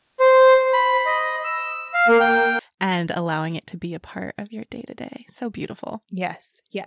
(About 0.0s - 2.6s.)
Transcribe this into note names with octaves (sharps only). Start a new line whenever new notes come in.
C5
B5
D#5
E6
F5
A#3
G5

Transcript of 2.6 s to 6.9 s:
and allowing it to be a part of your day to day. So beautiful. Yes. Yes.